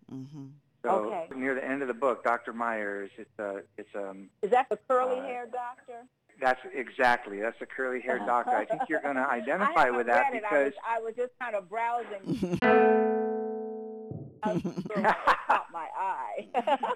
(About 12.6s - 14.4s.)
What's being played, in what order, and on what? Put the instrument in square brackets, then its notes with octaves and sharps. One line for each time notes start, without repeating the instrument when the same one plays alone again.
[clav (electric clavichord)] A3 B3